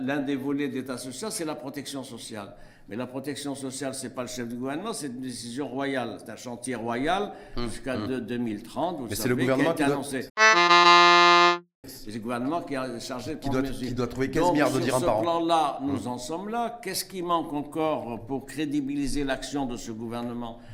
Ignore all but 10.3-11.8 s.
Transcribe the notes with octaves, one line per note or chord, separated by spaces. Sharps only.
A3
F3
F3
F3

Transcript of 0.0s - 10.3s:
L'un des volets de l'État social, c'est la protection sociale. Mais la protection sociale, c'est pas le chef du gouvernement, c'est une décision royale. C'est un chantier royal jusqu'à de- 2030. Vous Hum, Mais c'est le gouvernement qui a doit- annoncé.